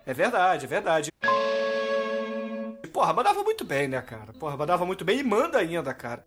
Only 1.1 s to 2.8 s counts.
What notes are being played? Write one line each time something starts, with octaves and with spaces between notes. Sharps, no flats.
A3 A#3 A4 C#5 C6 G#6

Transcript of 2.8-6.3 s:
E, porra, mandava muito bem, né, cara? Porra, mandava muito bem e manda ainda, cara.